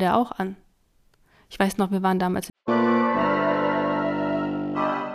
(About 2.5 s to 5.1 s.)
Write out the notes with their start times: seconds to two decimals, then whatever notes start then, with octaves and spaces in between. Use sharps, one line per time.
2.68 A#2 A3 B4 C5 D5 D6 F#6 D7
3.14 G1 E5 A#5 F6
4.74 C#2 G3 D#5 B5 E6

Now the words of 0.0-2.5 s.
der auch an. Ich weiß noch, wir waren damals